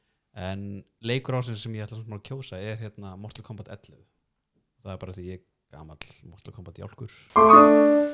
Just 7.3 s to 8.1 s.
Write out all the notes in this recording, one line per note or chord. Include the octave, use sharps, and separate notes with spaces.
A3 C6 D6
D4 C#6 D#6